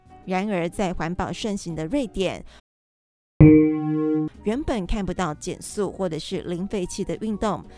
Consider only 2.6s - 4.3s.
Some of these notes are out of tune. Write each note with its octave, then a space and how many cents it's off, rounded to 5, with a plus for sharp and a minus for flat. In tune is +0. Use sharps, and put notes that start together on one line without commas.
D#3 -15